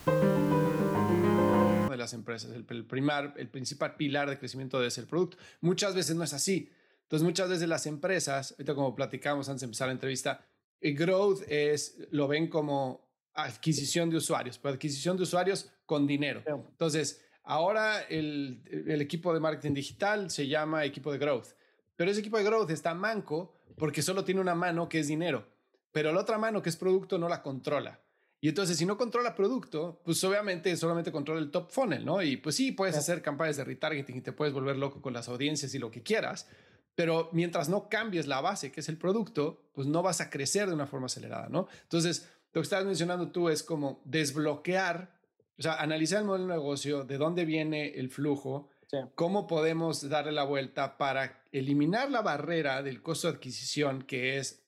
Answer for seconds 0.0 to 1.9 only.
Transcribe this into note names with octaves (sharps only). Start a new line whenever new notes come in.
D#3 C5
G3
D4
D#3 B4
D#3
G3
G#2
F3
G#3
D4 C5
G#2 B4
C5
F3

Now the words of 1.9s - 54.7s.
de las empresas. El, el, el principal pilar de crecimiento debe ser el producto. Muchas veces no es así. Entonces, muchas veces las empresas, ahorita como platicamos antes de empezar la entrevista, el growth es, lo ven como adquisición de usuarios, pero adquisición de usuarios con dinero. Entonces, ahora el, equipo de marketing digital se llama equipo de growth, pero ese equipo de growth está manco porque solo tiene una mano que es dinero, pero la otra mano que es producto no la controla. Y entonces, si no controla producto, pues obviamente solamente controla el top funnel, ¿no? Y pues sí, puedes hacer campañas de retargeting y te puedes volver loco con las audiencias y lo que quieras, pero mientras no cambies la base, que es el producto, pues no vas a crecer de una forma acelerada, ¿no? Entonces, lo que estás mencionando tú es como desbloquear, o sea, analizar el modelo de negocio, de dónde viene el flujo, cómo podemos darle la vuelta para eliminar la barrera del costo de adquisición, que es